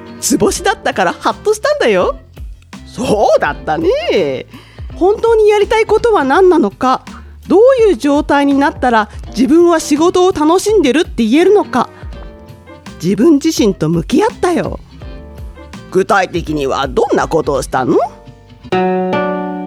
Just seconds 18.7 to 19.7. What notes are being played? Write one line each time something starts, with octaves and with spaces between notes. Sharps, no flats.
F#3
D4